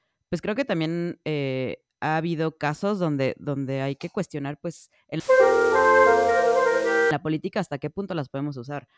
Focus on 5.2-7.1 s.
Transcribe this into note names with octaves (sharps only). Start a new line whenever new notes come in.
C5
F2 G4 A#4
F2 A4 C5
A#3 A#4
C5
A#4
E3 C5
A#4
C5
A#4
A2 C5
G4 A#4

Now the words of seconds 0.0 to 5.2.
pues creo que también eh, ha habido casos donde, donde hay que cuestionar, pues, en